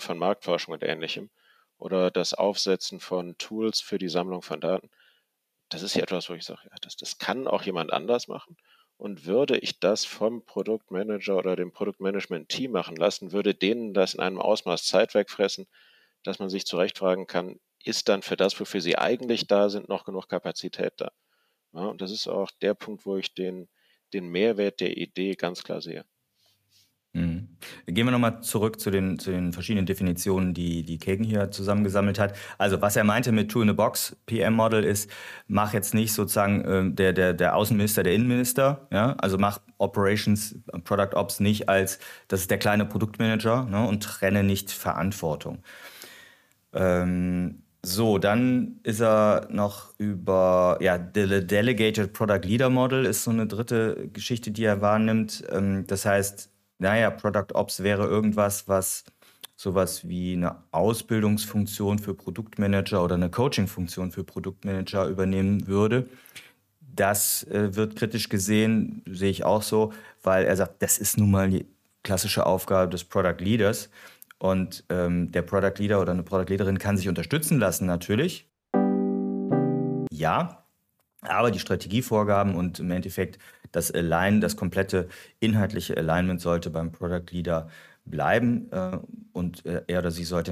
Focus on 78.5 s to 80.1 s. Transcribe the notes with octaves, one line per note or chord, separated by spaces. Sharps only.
G3 B3 D4 G4
C#3 E3 B3 D4 G4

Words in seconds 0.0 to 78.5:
von Marktforschung und ähnlichem oder das Aufsetzen von Tools für die Sammlung von Daten. Das ist ja etwas, wo ich sage, ja, das, das kann auch jemand anders machen. Und würde ich das vom Produktmanager oder dem Produktmanagement-Team machen lassen, würde denen das in einem Ausmaß Zeit wegfressen, dass man sich zurecht fragen kann, ist dann für das, wofür sie eigentlich da sind, noch genug Kapazität da. Ja, und das ist auch der Punkt, wo ich den, den Mehrwert der Idee ganz klar sehe. Mhm. Gehen wir nochmal zurück zu den, zu den verschiedenen Definitionen, die, die Kagan hier zusammengesammelt hat. Also was er meinte mit Two-in-a-Box PM-Model ist, mach jetzt nicht sozusagen äh, der, der, der Außenminister, der Innenminister, ja, also mach Operations, Product Ops nicht als, das ist der kleine Produktmanager ne, und trenne nicht Verantwortung. Ähm, so, dann ist er noch über, ja, the Delegated Product Leader Model ist so eine dritte Geschichte, die er wahrnimmt. Ähm, das heißt, naja, Product Ops wäre irgendwas, was sowas wie eine Ausbildungsfunktion für Produktmanager oder eine Coachingfunktion für Produktmanager übernehmen würde. Das äh, wird kritisch gesehen, sehe ich auch so, weil er sagt, das ist nun mal die klassische Aufgabe des Product Leaders. Und ähm, der Product Leader oder eine Product Leaderin kann sich unterstützen lassen, natürlich,